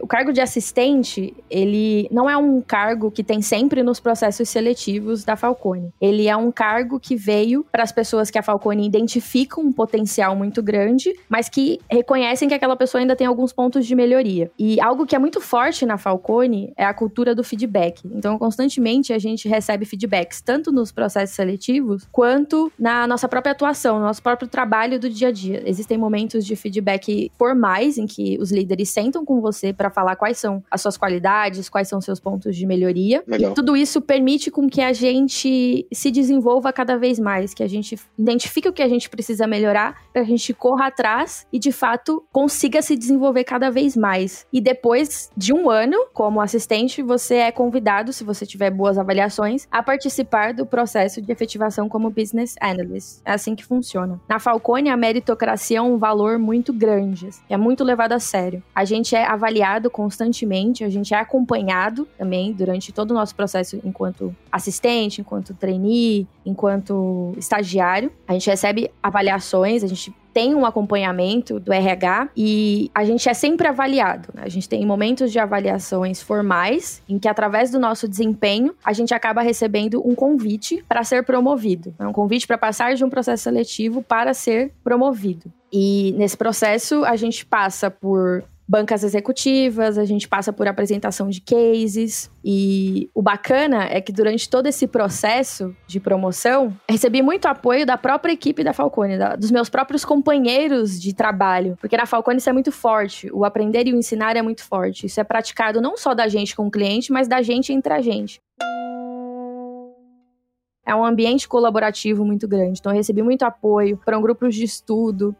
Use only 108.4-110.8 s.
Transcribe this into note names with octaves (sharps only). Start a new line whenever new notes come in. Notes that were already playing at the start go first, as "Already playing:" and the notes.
B3 F5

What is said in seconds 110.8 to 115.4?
É um ambiente colaborativo muito grande. Então eu recebi muito apoio, foram grupos de estudo.